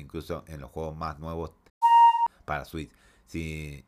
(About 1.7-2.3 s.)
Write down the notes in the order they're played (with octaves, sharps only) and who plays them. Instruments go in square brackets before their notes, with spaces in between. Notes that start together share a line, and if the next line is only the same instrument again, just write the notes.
[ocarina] A#5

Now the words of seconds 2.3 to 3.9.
para Switch. Si